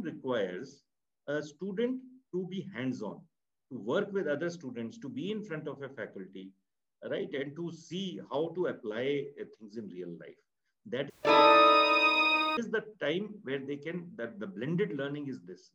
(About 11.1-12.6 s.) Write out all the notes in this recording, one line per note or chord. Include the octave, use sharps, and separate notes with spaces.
D#4 E4 A4 D5 D#6